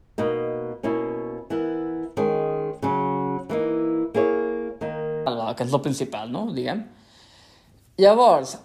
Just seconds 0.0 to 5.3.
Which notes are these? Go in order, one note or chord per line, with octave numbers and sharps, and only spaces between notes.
B2 A#3 D#4
B2 A#3 C#4 E4
E3 B3 E4 A#4
D#3 G#3 C#4
C#3 F#3 C#4
E3 A#3 D#4
A#3 E4 G#4 C#5
D#3 A#3 D#4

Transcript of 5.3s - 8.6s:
la cançó principal, no? Diguem. Llavors,